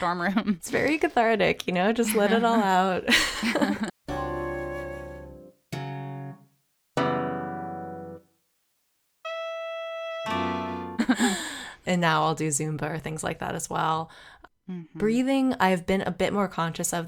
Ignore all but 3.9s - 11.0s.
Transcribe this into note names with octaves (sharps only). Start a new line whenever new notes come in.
C#2 G2 F3 C4 D4 F#4 C#5
C#3 F#3
F#2 C#3 E3 G3 B3
E5
F#2 A3 B3 F4 D5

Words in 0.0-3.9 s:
dorm room. It's very cathartic, you know, just let it all out.